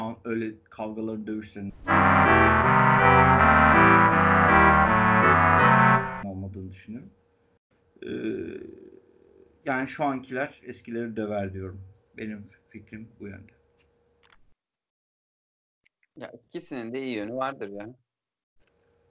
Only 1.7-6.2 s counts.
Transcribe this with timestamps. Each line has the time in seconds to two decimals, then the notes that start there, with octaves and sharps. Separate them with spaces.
1.87 F#2 D#3 G3 C4 E4
2.24 E2 B2 A3 E4 G4
2.61 C3 D#3 G3 B3
2.98 E2 C3 F#3 C4 G4 B4
3.35 D#2 D#3 A3 C4
3.72 A2 E3 G3 B3 E4 G4
4.09 F#2 E3 G3 B3
4.46 D#2 D#3 G3 E4 G4
4.84 A2 F#3 A3
5.21 F#2 E3 B3 F#4 A4
5.58 C3 F#3 A3 B4 D#5